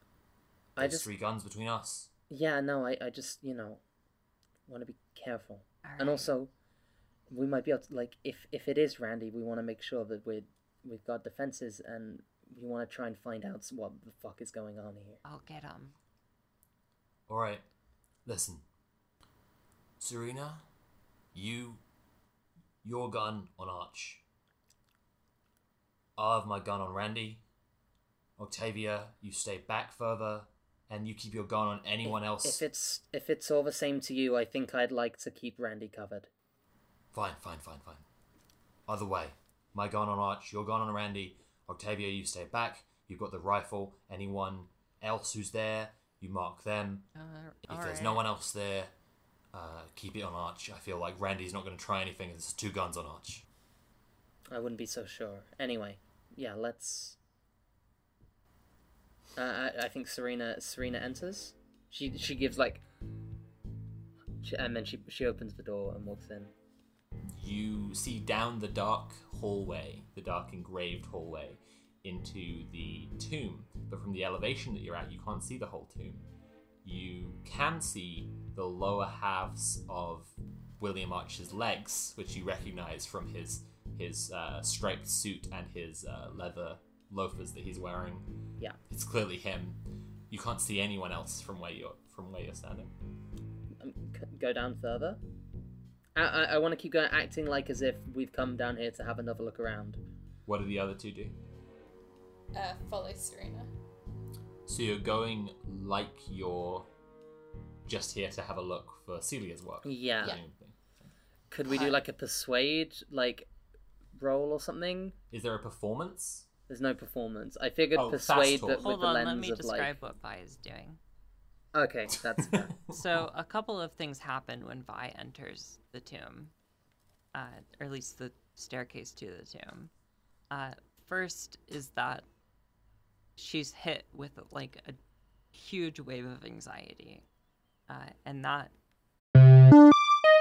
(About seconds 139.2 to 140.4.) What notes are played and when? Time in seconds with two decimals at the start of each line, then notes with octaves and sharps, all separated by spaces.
139.35 C3
139.72 D4
139.92 D6
140.24 D#5